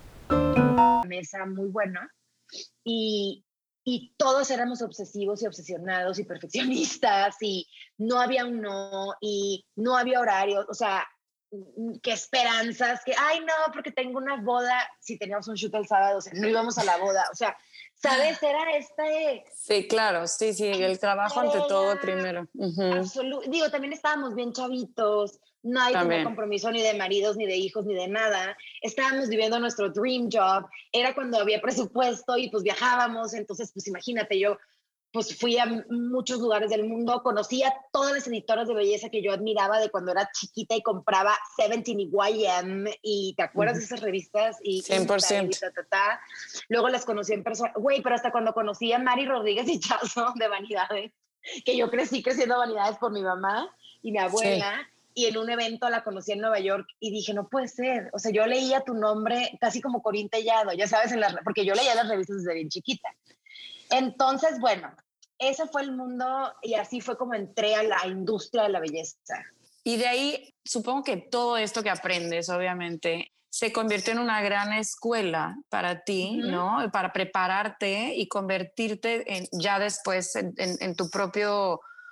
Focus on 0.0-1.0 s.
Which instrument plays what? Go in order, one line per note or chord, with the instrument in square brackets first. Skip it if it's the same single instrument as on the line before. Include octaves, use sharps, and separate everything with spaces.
[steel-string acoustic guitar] D#2 D4 C5 [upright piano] E6
[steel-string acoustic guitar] D3 A3 C4 [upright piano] B3 [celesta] F#6 D#7
[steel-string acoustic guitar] F5 [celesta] A#5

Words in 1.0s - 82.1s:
mesa muy bueno. Y, y todos éramos obsesivos y obsesionados y perfeccionistas y no había un no y no había horario, o sea, qué esperanzas, que, ay no, porque tengo una boda, si teníamos un shoot el sábado, o sea, no íbamos a la boda, o sea, ¿sabes? Era este... Sí, claro, sí, sí, el trabajo ante todo primero. Digo, también estábamos bien chavitos, no hay compromiso ni de maridos, ni de hijos, ni de nada. Estábamos viviendo nuestro dream job. Era cuando había presupuesto y pues viajábamos. Entonces, pues imagínate, yo pues fui a muchos lugares del mundo, conocí a todas las editoras de belleza que yo admiraba de cuando era chiquita y compraba Seventeen y YM y te acuerdas de esas revistas y 100%. Luego las conocí en persona, güey, pero hasta cuando conocí a Mari Rodríguez y Chazo de Vanidades, que yo crecí creciendo Vanidades por mi mamá y mi abuela y en un evento la conocí en Nueva York y dije, no puede ser. O sea, yo leía tu nombre casi como Corín Tellado, ya sabes, en la, porque yo leía las revistas desde bien chiquita. Entonces, bueno, ese fue el mundo y así fue como entré a la industria de la belleza. Y de ahí, supongo que todo esto que aprendes, obviamente, se convirtió en una gran escuela para ti, ¿no? Para prepararte y convertirte en, ya después en, en tu propio